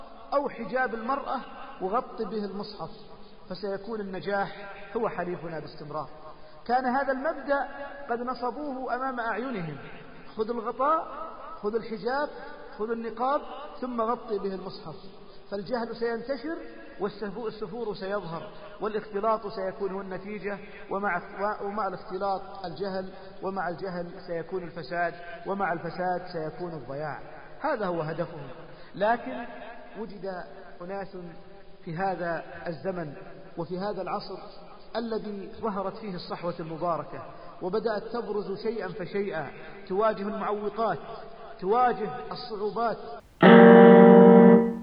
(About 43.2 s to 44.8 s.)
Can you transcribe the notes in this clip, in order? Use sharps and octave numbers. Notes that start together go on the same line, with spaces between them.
E3 F#3 G3 A#3